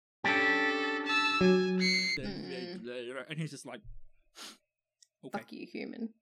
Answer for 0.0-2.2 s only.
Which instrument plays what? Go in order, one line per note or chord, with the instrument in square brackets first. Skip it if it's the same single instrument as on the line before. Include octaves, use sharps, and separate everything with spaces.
[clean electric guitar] C#4 D4 G4 [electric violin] A4
[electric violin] A5 E6
[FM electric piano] F#3 [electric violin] G#5
[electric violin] C7 C#7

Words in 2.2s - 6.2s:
and he's just like, "Okay, Fuck you, human.